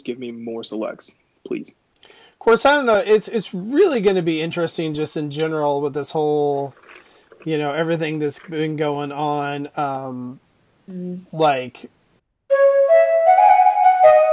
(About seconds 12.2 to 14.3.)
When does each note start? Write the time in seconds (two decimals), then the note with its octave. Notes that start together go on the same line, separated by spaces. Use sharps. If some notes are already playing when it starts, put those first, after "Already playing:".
12.51 C#5
12.89 E5
13.27 F#5
13.38 G#5
13.49 F#5
13.65 G#5
13.83 F#5
14.03 D#5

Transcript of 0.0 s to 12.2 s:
Give me more selects, please. of course I don't know. It's it's really going to be interesting just in general with this whole, you know, everything that's been going on. Um, like,